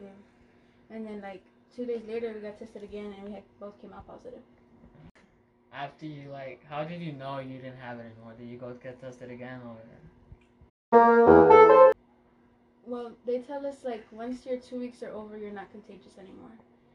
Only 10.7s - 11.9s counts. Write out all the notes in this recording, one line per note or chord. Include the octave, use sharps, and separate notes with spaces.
A#3
E2
A4
C5